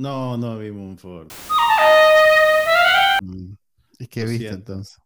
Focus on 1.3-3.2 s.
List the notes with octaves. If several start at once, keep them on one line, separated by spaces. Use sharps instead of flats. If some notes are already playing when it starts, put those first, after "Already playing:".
D#6
A#5
A5
D#5
E5
F5
F#5
G5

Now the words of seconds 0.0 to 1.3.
No, no vi Moonfall.